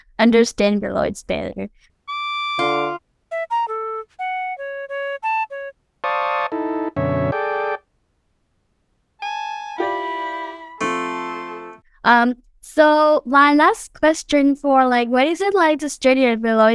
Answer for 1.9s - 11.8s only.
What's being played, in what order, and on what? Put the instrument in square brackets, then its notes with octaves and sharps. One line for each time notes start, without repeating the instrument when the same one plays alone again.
[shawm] D6
[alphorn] D3 [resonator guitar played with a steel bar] F4
[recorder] E5
A#5
A4
F#5
C#5
C#5
A5
C#5
[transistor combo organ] C5 D5 F5 A5 C#6 D#6
D#4 E4 A4
F#2 B2 D3 C#4 C#5 E5
G#4 A4 D5 G5
[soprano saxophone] G#5 [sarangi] A5
[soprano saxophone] E4 [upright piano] F4 G4 D5 [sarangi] B5
[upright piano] F3 C4 [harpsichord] A3 [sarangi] A4 [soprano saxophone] C6